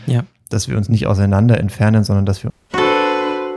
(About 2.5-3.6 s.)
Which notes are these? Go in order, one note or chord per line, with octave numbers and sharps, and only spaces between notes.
D4 F#4 A4 B4 C5